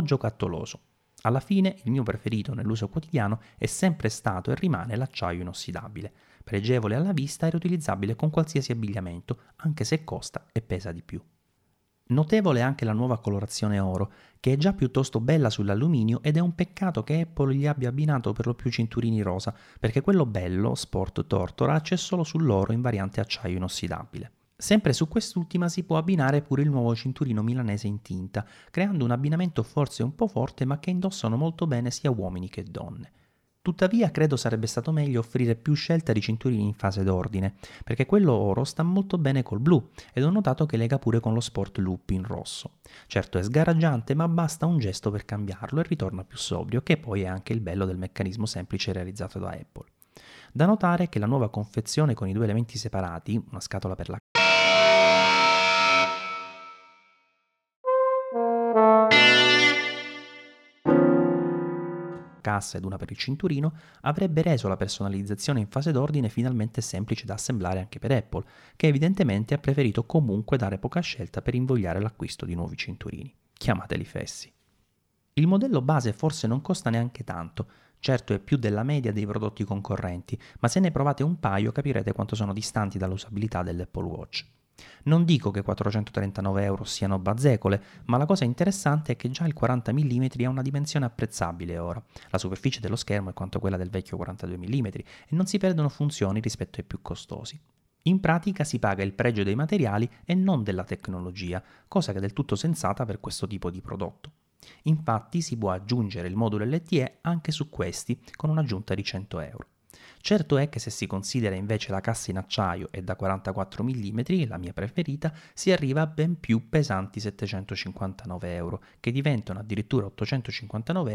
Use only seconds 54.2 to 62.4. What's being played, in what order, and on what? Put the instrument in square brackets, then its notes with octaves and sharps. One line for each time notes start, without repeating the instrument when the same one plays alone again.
[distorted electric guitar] A#4 E5
[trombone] C5
A#3
A3
[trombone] B2 [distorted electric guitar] D4
[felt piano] D#3 F3 B3 C#4